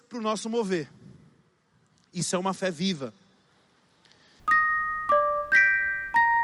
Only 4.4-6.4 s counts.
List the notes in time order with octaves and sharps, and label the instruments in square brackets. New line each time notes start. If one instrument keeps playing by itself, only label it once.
[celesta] D#6 A#6
D5 D6
G6 A#6 B6 D7
A#5 A#6